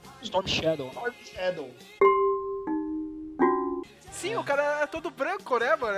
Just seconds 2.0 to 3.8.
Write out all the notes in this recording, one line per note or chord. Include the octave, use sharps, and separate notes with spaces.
G4 C6
D#4
C#4 D4 F4 F#4